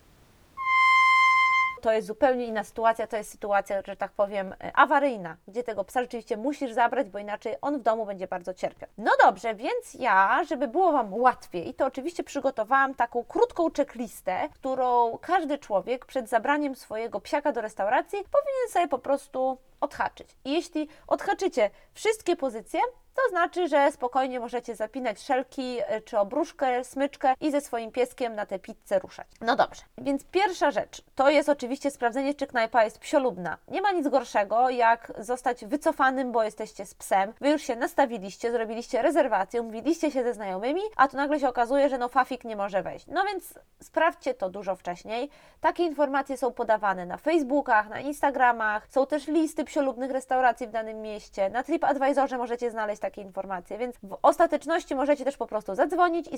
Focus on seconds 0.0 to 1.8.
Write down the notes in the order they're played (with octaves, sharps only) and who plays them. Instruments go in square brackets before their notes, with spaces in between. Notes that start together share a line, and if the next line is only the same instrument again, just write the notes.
[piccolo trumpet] C6